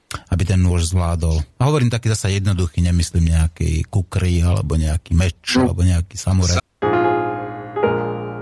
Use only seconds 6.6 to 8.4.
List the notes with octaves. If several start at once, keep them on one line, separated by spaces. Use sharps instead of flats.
A#1 G#2 F3 G#4
F4
G#4
G#4
A#1 A#2 G#3 A#4